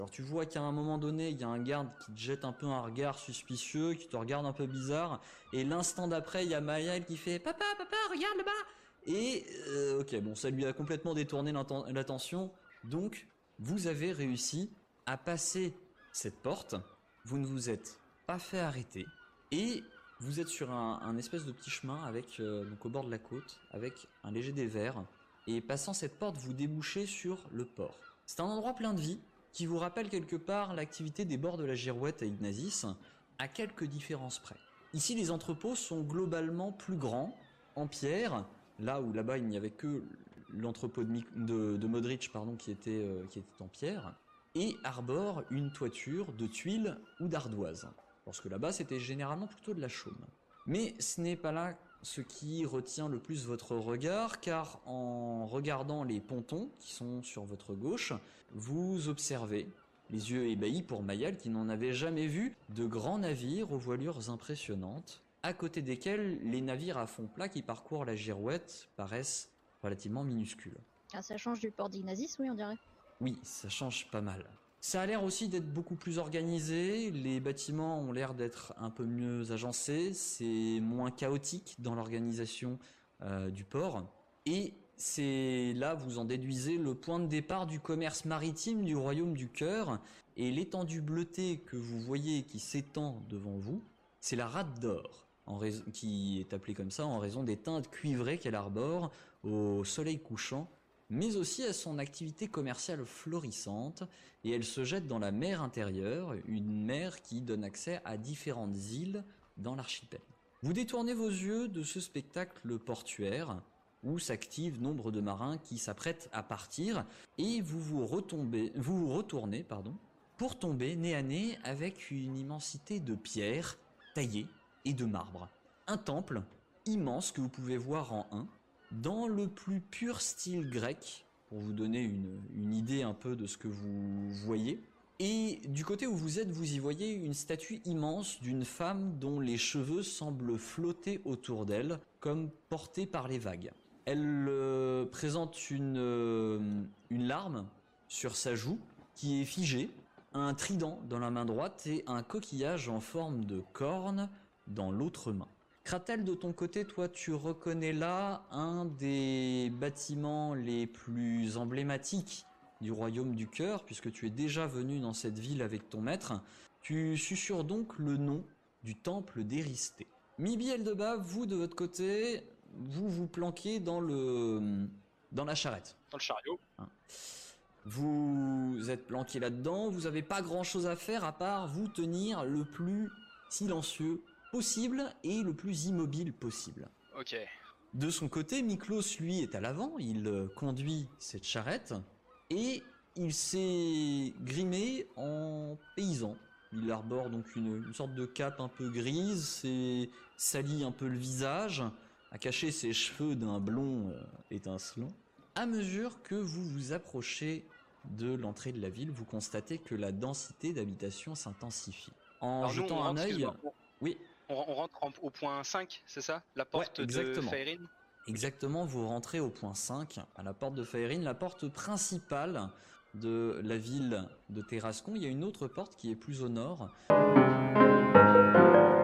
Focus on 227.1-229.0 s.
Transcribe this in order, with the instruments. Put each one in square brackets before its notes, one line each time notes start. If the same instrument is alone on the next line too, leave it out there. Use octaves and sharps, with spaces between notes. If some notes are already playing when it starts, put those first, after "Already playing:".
Already playing: [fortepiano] G#3 D4 G#4 B4
C3
G#3 C4
[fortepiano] G#2 [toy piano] B4
[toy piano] B4
[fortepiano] F3 B3 F4 [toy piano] C5
[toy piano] D5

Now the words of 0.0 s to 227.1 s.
Alors tu vois qu'à un moment donné, il y a un garde qui te jette un peu un regard suspicieux, qui te regarde un peu bizarre, et l'instant d'après, il y a Mayal qui fait «Papa, papa, regarde là-bas!» Et euh, ok, bon, ça lui a complètement détourné l'attention, donc vous avez réussi à passer cette porte, vous ne vous êtes pas fait arrêter, et vous êtes sur un, un espèce de petit chemin avec euh, donc au bord de la côte, avec un léger dévers. Et passant cette porte, vous débouchez sur le port. C'est un endroit plein de vie qui vous rappelle quelque part l'activité des bords de la Girouette à Ignazis, à quelques différences près. Ici, les entrepôts sont globalement plus grands, en pierre, là où là-bas il n'y avait que l'entrepôt de, de, Modric pardon, qui, était, euh, qui était en pierre, et arbore une toiture de tuiles ou d'ardoise. Parce que là-bas, c'était généralement plutôt de la chaume. Mais ce n'est pas là ce qui retient le plus votre regard, car en regardant les pontons qui sont sur votre gauche, vous observez, les yeux ébahis pour Mayal qui n'en avait jamais vu, de grands navires aux voilures impressionnantes, à côté desquels les navires à fond plat qui parcourent la girouette paraissent relativement minuscules. Ah, ça change du port d'Ignazis, oui, on dirait. Oui, ça change pas mal. Ça a l'air aussi d'être beaucoup plus organisé, les bâtiments ont l'air d'être un peu mieux agencés, c'est moins chaotique dans l'organisation euh, du port. Et c'est là, vous en déduisez, le point de départ du commerce maritime du royaume du cœur. Et l'étendue bleutée que vous voyez qui s'étend devant vous, c'est la rate d'or, qui est appelée comme ça en raison des teintes cuivrées qu'elle arbore au soleil couchant mais aussi à son activité commerciale florissante, et elle se jette dans la mer intérieure, une mer qui donne accès à différentes îles dans l'archipel. Vous détournez vos yeux de ce spectacle portuaire, où s'activent nombre de marins qui s'apprêtent à partir, et vous vous, retournez pardon, pour tomber nez à nez avec une immensité de pierres taillées et de marbre. Un temple immense que vous pouvez voir en un, dans le plus pur style grec, pour vous donner une, idée un peu de ce que vous voyez. Et du côté où vous êtes, vous y voyez une statue immense d'une femme dont les cheveux semblent flotter autour d'elle, comme portés par les vagues. Elle euh, présente euh, une larme sur sa joue qui est figée, un trident dans la main droite et un coquillage en forme de corne dans l'autre main. Kratel, de ton côté, toi, tu reconnais là un des bâtiments les plus emblématiques du royaume du cœur, puisque tu es déjà venu dans cette ville avec ton maître. Tu susurres donc le nom du temple d'Éristé. Mibi Eldeba, vous, de votre côté, vous vous planquez dans le dans la charrette. Dans le chariot. Vous êtes planqué là-dedans, vous avez pas grand-chose à faire à part vous tenir le plus silencieux possible et le plus immobile possible. Ok. De son côté, Miklos, lui, est à l'avant, il euh, conduit cette charrette et il s'est grimé en paysan. Il arbore donc une, une sorte de cape un peu grise, s'est sali un peu le visage, a caché ses cheveux d'un blond euh, étincelant À mesure que vous vous approchez de l'entrée de la ville, vous constatez que la densité d'habitation s'intensifie. En Alors nous, on jetant un œil, oui, On, on rentre en- au point 5, c'est ça? La porte de exactement. Faerin Exactement, vous rentrez au point 5, à la porte de Faerine, la porte principale de la ville de Terrascon. Il y a une autre porte qui est plus au nord,